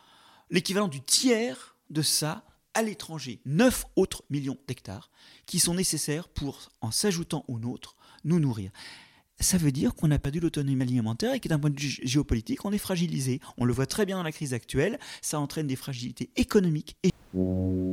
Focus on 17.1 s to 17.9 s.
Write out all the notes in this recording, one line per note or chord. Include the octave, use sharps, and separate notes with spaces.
F#2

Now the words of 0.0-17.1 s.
l'équivalent du tiers de ça à l'étranger, 9 autres millions d'hectares qui sont nécessaires pour, en s'ajoutant aux nôtres, nous nourrir. Ça veut dire qu'on a perdu l'autonomie alimentaire et que d'un point de vue géopolitique, on est fragilisé. On le voit très bien dans la crise actuelle, ça entraîne des fragilités économiques et